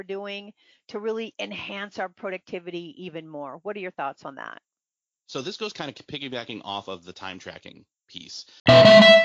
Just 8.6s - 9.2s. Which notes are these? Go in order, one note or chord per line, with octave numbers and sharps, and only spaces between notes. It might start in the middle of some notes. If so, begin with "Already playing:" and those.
B2 E5
G#3 E5
E5